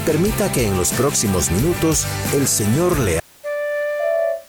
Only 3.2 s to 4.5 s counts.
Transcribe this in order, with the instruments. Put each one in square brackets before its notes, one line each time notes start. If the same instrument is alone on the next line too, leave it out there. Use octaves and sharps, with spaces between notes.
[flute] D5
[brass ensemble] C#5 E5